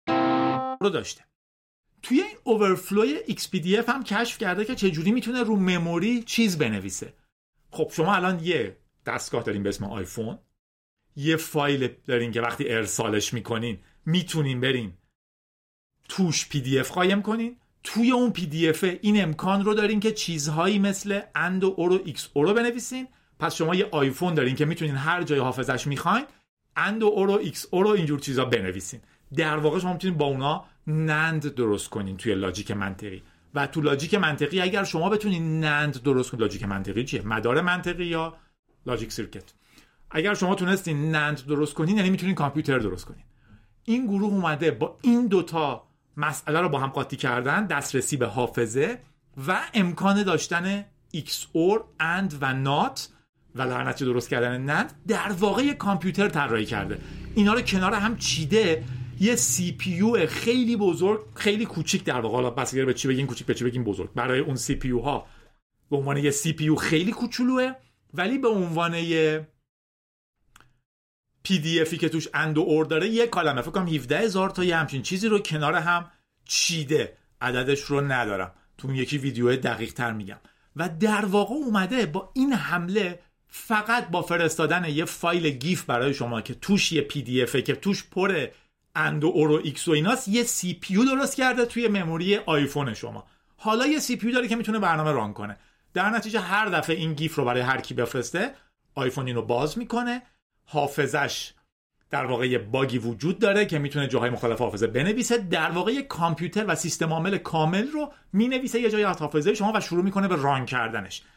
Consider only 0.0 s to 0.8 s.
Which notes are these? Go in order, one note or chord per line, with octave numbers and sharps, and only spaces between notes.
C3 A#3 C4 E4